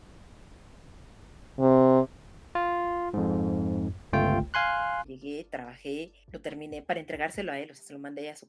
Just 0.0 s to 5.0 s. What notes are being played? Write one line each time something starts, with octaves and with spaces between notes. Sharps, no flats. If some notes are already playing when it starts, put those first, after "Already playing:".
C3
F4
F2 G#2
G1 C#2 A3 F4 G5
F5 G#5 C6 F#6